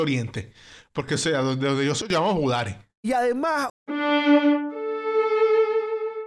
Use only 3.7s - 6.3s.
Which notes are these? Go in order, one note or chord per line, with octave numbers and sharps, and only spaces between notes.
D4
A4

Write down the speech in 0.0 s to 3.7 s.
Oriente. Porque, o sea, donde, donde yo soy, llamamos Budare. Y además,